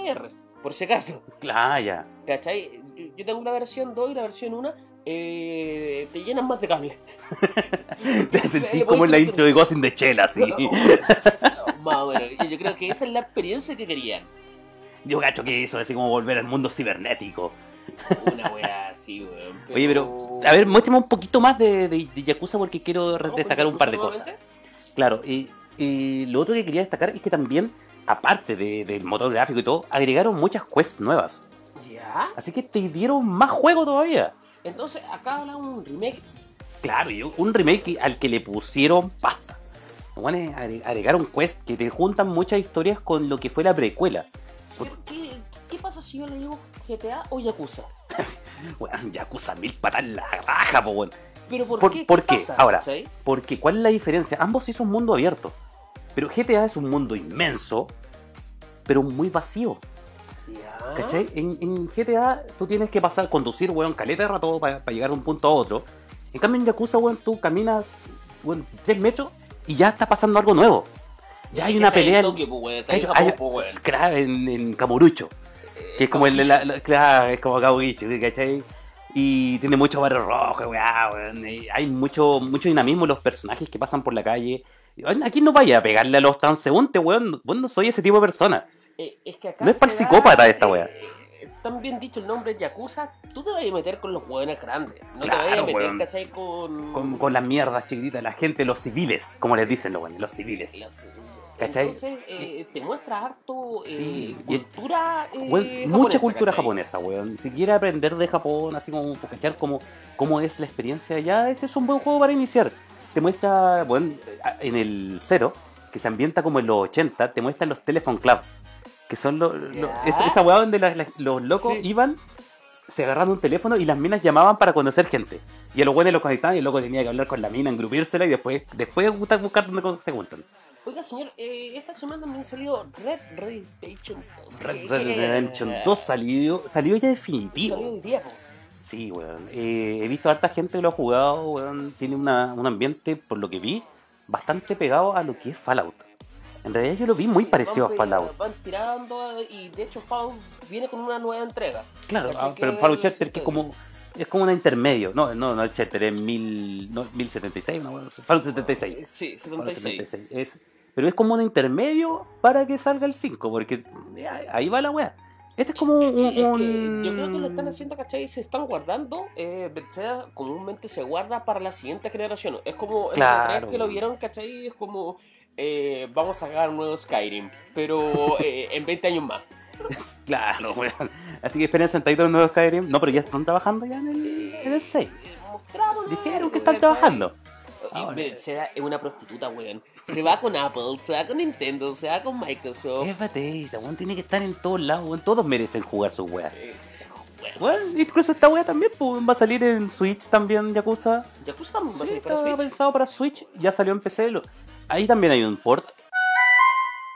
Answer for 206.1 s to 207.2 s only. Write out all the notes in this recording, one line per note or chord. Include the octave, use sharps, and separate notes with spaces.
F#5
B5
C6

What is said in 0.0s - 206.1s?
VR, por si acaso. Claro, ya. ¿Cachai? Yo, yo tengo la versión 2 y la versión 1 eh, te llenan más de cable. Te sentí Le como en la intro de Ghost in the Shell, así. más o menos. Y yo creo que esa es la experiencia que querían. Yo gacho que eso, así como volver al mundo cibernético. Una wea así, weón. Oye, pero, a ver, muéstrame un poquito más de, de, de Yakuza porque quiero re- ¿Vamos destacar un par de cosas. Claro, y, y lo otro que quería destacar es que también, aparte de- del motor gráfico y todo, agregaron muchas quests nuevas. Ya. Así que te dieron más juego todavía. Entonces, acá habla un remake. Claro, un remake al que le pusieron pasta. Bueno, agregaron quests que te juntan muchas historias con lo que fue la precuela. Señor, ¿Qué, ¿Qué pasa si yo le digo GTA o Yakuza? Bueno, Yakuza mil patas en la raja, po, weón. Pero ¿por, ¿Por- qué? por qué? Ahora. cachai? Porque, ¿cuál es la diferencia? Ambos sí son mundo abierto. Pero GTA es un mundo inmenso, pero muy vacío. ¿Cachai? En, en GTA tú tienes que pasar, conducir, weón, caleta de rato para llegar de un punto a otro. En cambio en Yakuza, weón, tú caminas, weón, tres metros y ya está pasando algo nuevo. Ya hay una pelea en, Tokio, pues, pues, en, en Kamurocho, que es como el, la- la- claro, es como Kabukicho, ¿cachai? Y tiene mucho barrio rojo, weá, hay mucho, mucho dinamismo en los personajes que pasan por la calle. Aquí no vaya a pegarle a los transeúntes, weón. Weón, no soy ese tipo de persona. Eh, es que acá No es para el psicópata da, esta eh, wea. eh, Tan bien dicho el nombre Yakuza, tú te vas a meter con los hueones grandes. No Claro, te vas a meter, weón. ¿cachai? Con. Con, con las mierdas chiquititas, la gente, los civiles, como les dicen los weones, los civiles. los- ¿Cachai? Entonces, eh, te muestra harto eh, Sí, cultura. eh, Weón, japonesa, mucha cultura ¿cachai? japonesa, weón. Si quiere aprender de Japón, así como para cachar cómo, cómo es la experiencia allá, este es un buen juego para iniciar. Te muestra, bueno, en el cero, que se ambienta como en los 80, te muestra los Telephone Club. Que son los. los- esa, weá donde la- la- los locos Sí. iban, se agarraban un teléfono y las minas llamaban para conocer gente. Y a los buenos los conectaban y el loco tenía que hablar con la mina, engrupírsela y después, después buscar, buscar dónde se juntan. Oiga, señor, eh, esta semana me salió Red Redemption 2. Red Red Redemption 2 salió, salió ya definitivo. Salió hoy día, po. Sí, weón. Eh, he visto a harta gente que lo ha jugado, weón. Tiene una, un ambiente, por lo que vi, bastante pegado a lo que es Fallout. En realidad yo lo vi muy parecido a Fallout. Van tirando y de hecho Fallout viene con una nueva entrega. Claro, ah, pero Fallout Shelter que es como es como un intermedio. No, no, no el Shelter es mil, no, 1076, no, Fallout 76. Eh, Sí, Fallout 76. 76. Es, pero es como un intermedio para que salga el 5, porque eh, ahí va la weá. Este es como un, Sí, es que un- yo creo que lo están haciendo, ¿cachai? Se están guardando. Eh, Bethesda comúnmente se guarda para la siguiente generación. Es como Claro. E3 que lo vieron, ¿cachai? Es como eh, vamos a sacar un nuevo Skyrim, pero eh, en 20 años más. Claro, weón. Así que esperen sentaditos en nuevo Skyrim. No, pero ya están trabajando ya en el, en el 6. Eh, mostraron, Dijeron que están trabajando. Ahora. Es una prostituta, weón. Se va con Apple, se va con Nintendo, se va con Microsoft. Es Bethesda, weón. Tiene que estar en todos lados, weón. Todos merecen jugar weas. Eh, bueno, Bueno, incluso esta wea también pues, va a salir en Switch también, Yakuza. Yakuza también va a Sí, salir para estaba Switch. pensado para Switch, ya salió en PC. lo- Ahí también hay un port.